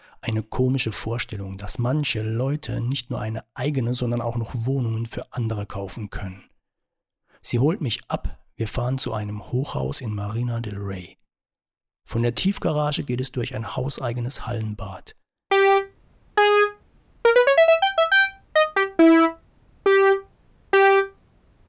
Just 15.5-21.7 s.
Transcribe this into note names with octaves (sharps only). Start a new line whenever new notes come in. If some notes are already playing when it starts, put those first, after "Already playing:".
G4
G#4
A#4
B4
C#5
E5
E5
G5
E5
G5
D#5
G4
E4
G4
G4